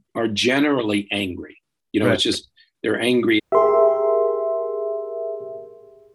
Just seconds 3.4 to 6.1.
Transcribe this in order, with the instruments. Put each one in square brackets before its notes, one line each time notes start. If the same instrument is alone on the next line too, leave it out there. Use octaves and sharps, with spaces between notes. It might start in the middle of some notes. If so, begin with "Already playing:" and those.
[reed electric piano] G4 C6 [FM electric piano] G#4 A#4 E5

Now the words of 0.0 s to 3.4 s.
are generally angry. You know, right. it's just they're angry